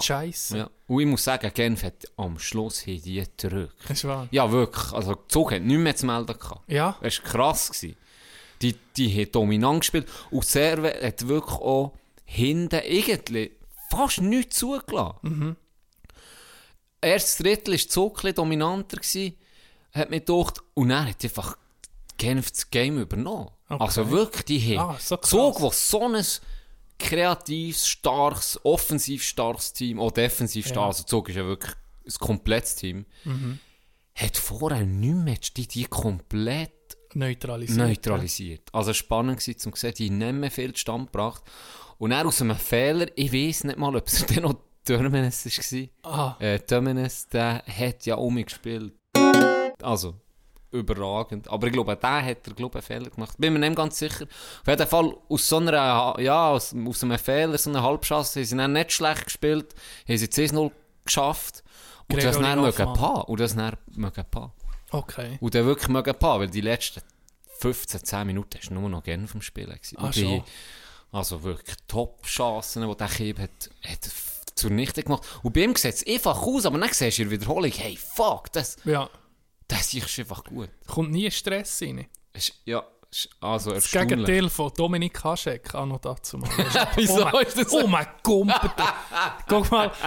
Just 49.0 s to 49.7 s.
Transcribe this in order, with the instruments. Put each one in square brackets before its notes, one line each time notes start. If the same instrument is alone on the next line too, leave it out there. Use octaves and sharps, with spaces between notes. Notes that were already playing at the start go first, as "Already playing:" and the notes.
[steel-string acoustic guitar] C#4 [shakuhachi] F#4
[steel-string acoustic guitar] C#4
C4